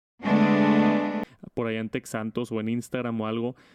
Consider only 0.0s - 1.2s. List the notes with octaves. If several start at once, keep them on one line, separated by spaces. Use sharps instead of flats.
D3 G#3 A3 B3 D4